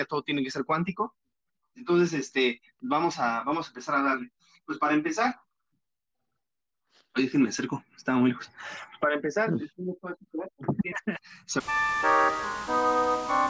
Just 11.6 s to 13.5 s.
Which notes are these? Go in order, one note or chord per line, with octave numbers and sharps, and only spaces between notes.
A5 D6
D#4 G4 A#4 C#5
G#3
B3 D#4
C4 D4 C#6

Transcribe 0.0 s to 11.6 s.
todo tiene que ser cuántico. Entonces, este, vamos a, vamos a empezar a darle. Pues para empezar, Oye, déjenme acerco, estaba muy lejos. Para empezar, se